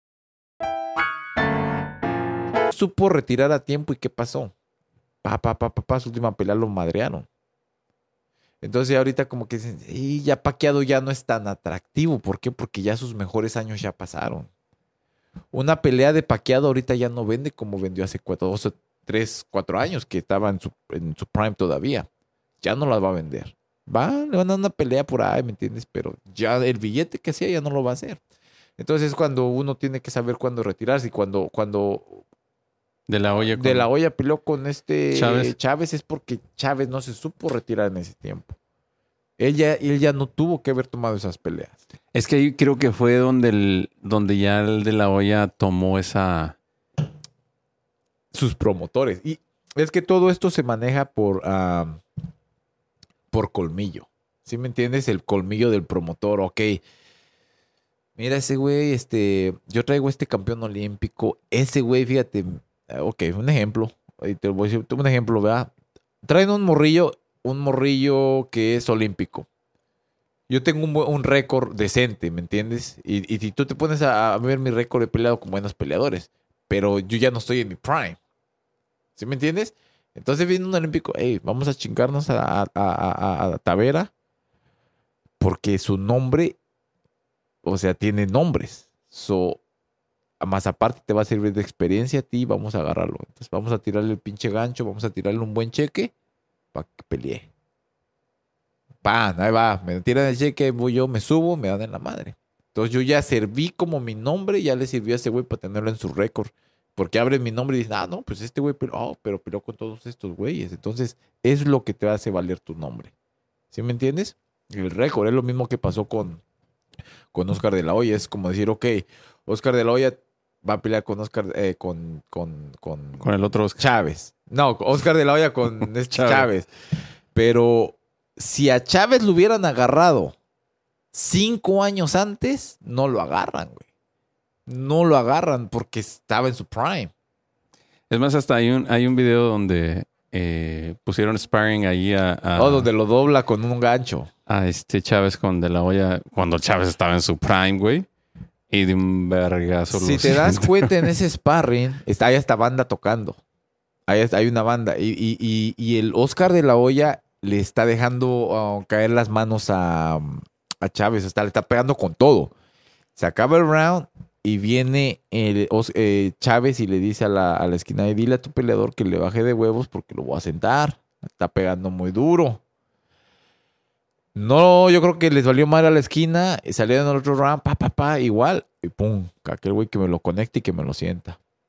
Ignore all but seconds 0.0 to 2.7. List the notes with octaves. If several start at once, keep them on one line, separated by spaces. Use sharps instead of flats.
E4 G5
C#6 D#6 F6 F#6 G#6 C#7
G1 F#2 A3 A#3 A6
F#2 A#2 F3
A#3 E4 F4 G#4 A4 B4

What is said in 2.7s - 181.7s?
supo retirar a tiempo y ¿qué pasó? Pa, pa, pa, pa, pa, su última pelea lo madrearon. Entonces ahorita como que dicen, y ya Paqueado ya no es tan atractivo. ¿Por qué? Porque ya sus mejores años ya pasaron. Una pelea de Paqueado ahorita ya no vende como vendió hace cuatro, dos, o tres, cuatro años que estaba en su, en su prime todavía. Ya no las va a vender. Va, le van a dar una pelea por ahí, ¿me entiendes? Pero ya el billete que hacía ya no lo va a hacer. Entonces es cuando uno tiene que saber cuándo retirarse y cuando, cuando De la de con- la olla peleó con este Chávez. Chávez. es porque Chávez no se supo retirar en ese tiempo. Él ya, él ya no tuvo que haber tomado esas peleas. Es que ahí creo que fue donde, el, donde ya el de la Hoya tomó esa... Sus promotores. Y es que todo esto se maneja por, por colmillo. ¿Sí me entiendes? El colmillo del promotor. Ok. Mira ese güey, este, yo traigo este campeón olímpico. Ese güey, fíjate, eh, ok, un ejemplo. Te voy a decir un ejemplo, ¿verdad? Traen un morrillo, un morrillo que es olímpico. Yo tengo un, récord decente, ¿me entiendes? Y, si tú te pones a, ver mi récord, he peleado con buenos peleadores. Pero yo ya no estoy en mi prime. ¿Sí me entiendes? Entonces viene un olímpico, hey, vamos a chingarnos a Tavera porque su nombre, o sea, tiene nombres. So, más aparte te va a servir de experiencia a ti, vamos a agarrarlo. Entonces vamos a tirarle el pinche gancho, vamos a tirarle un buen cheque para que pelee. Pan, ahí va, me tiran el cheque, voy yo, me subo, me dan en la madre. Entonces yo ya serví como mi nombre, ya le sirvió a ese güey para tenerlo en su récord. Porque abre mi nombre y dice, ah, no, pues este güey, pero, oh, pero peleó con todos estos güeyes. Entonces, es lo que te hace valer tu nombre. ¿Sí me entiendes? El récord es lo mismo que pasó con, con Oscar de la Hoya. Es como decir, ok, Oscar de la Hoya va a pelear con Oscar, eh, con, con, con, Con el otro Oscar. Chávez. No, Oscar de la Hoya con este Chávez. Chávez. Pero si a Chávez lo hubieran agarrado cinco años antes, no lo agarran, güey. No lo agarran porque estaba en su prime. Es más, hasta hay un, hay un video donde eh, pusieron sparring ahí a, a, Oh, donde lo dobla con un gancho. a este Chávez con De La Hoya, cuando Chávez estaba en su prime, güey. Y de un vergazo. Si te das cuenta en ese sparring, está, hay esta banda tocando. Ahí está- hay una banda. Y, y- y- y el Oscar de la Hoya le está dejando ah, caer las manos a, a Chávez. Está, le está pegando con todo. Se acaba el round y viene el, eh, Chávez y le dice a la, a la esquina, dile a tu peleador que le baje de huevos porque lo voy a sentar. Está pegando muy duro. No, yo creo que les valió mal a la esquina. Y salieron al otro round, pa, pa, pa, igual. Y pum, aquel güey que me lo conecte y que me lo sienta.